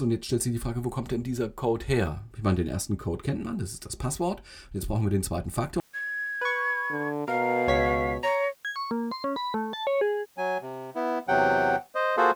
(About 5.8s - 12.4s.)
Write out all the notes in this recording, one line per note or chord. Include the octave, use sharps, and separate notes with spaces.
G#6
B4 C#6
D3
B2 A#4 F5
C#2 C#5 B6
C#5 A#5
G#6
C#6
A#3
C6
C#4
B5
A3
A5
C#5
G#4
F#3 G#5
C3
B3 E4
E2 C3 F#3 F#5 G5
C5 D#5
A#3 F4 F#4 G#4 A4 C5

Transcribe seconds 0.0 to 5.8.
Und jetzt stellt sich die Frage, wo kommt denn dieser Code her? Ich meine, den ersten Code kennt man, das ist das Passwort. Jetzt brauchen wir den zweiten Faktor.